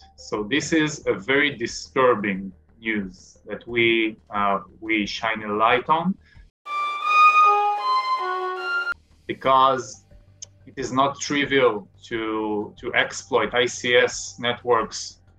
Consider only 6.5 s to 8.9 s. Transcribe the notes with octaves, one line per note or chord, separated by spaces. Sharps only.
D6
D#6
G#4
C6
F#4
F6